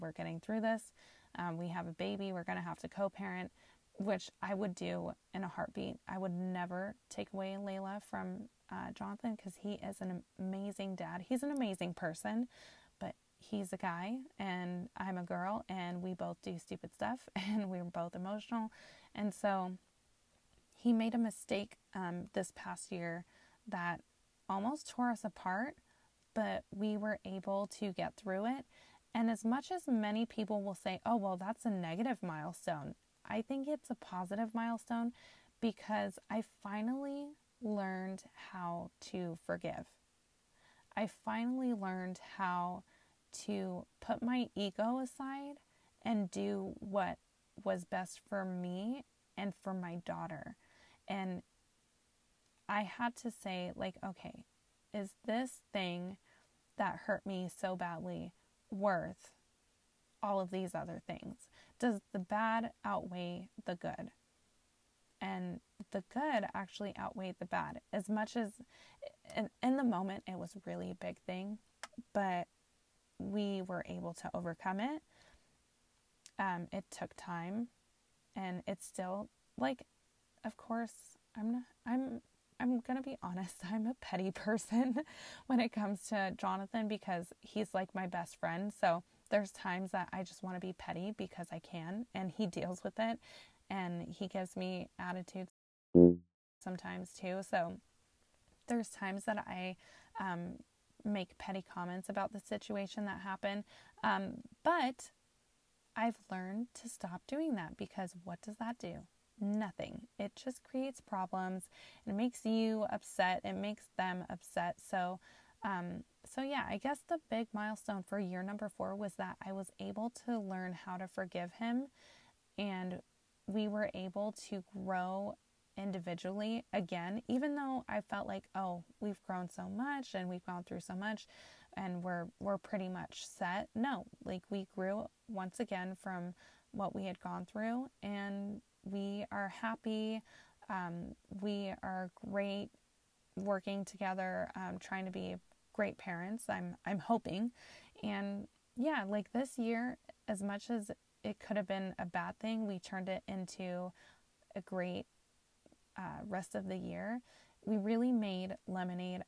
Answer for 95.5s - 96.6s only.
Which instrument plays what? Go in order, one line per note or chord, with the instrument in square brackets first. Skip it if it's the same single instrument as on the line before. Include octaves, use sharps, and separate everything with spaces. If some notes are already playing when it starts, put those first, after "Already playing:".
[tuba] F2